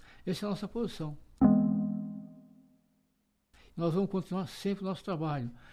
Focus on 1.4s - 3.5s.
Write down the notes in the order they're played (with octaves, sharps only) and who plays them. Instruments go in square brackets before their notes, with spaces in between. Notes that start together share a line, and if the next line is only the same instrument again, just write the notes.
[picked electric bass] E3 G#3 B3 C4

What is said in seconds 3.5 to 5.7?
Nós vamos continuar sempre o nosso trabalho,